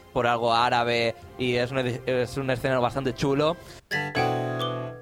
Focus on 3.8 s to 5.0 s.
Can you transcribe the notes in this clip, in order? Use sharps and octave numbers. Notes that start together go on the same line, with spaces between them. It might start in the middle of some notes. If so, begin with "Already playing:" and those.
G2 D3 G3 G#6 A6 B6
B2 E3 C4 D4 A4 F#5 G5 G#6
B4 D6 G7